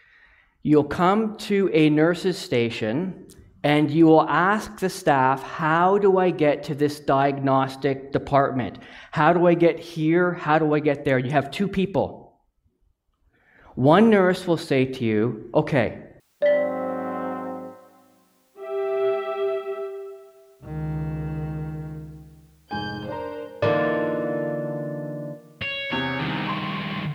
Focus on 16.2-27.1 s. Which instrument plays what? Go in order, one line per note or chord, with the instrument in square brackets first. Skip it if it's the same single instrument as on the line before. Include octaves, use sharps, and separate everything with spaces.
[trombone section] G#2 F#3 C4 [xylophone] D5 B6
[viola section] G4 E5
[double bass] C#2 D#3
[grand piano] F1 G#2 G#5 [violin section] G6
[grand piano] D4 A#5 [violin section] A#4 C5
[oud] D3 E3 A#3 [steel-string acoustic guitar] D#4 F4 [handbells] D5
[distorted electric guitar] C#5
[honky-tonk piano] E2 C3 [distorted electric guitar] C#5
[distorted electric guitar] G2 D#3
[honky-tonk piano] C6 C#6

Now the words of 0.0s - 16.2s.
You'll come to a nurse's station and you will ask the staff, How do I get to this diagnostic department? How do I get here? How do I get there? You have two people. One nurse will say to you, Okay,